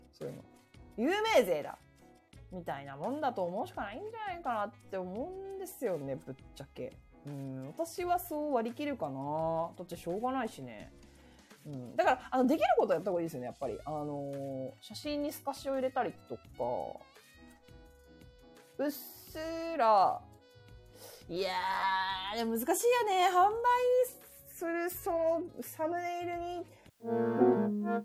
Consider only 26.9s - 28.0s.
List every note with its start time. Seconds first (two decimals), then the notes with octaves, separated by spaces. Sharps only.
27.03 A#2 A3 A#3
27.38 B3 C4 F#4
27.57 G#3
27.83 A#3 F4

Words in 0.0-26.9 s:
そういうの。有名税だみたいなもんだと思うしかないんじゃないかなって思うんですよね、ぶっちゃけ。うん、私はそう割り切るかな。だってしょうがないしね。うん、だから、あの、できることやった方がいいですよね、やっぱり。あのー写真に透かしを入れたりとか、うっすら、いやー、難しいよね。販売する、そう、サムネイルに